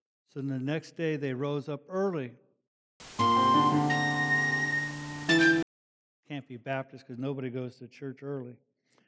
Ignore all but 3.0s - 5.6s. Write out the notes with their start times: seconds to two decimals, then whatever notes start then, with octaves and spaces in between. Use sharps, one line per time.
3.19 A#2 A#3 C6
3.36 C3 C4
3.54 D3 D4
3.71 D3 D4
3.90 A#6
5.28 E3 E4 A6
5.40 G6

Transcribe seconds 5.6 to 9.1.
Can't be Baptist because nobody goes to church early.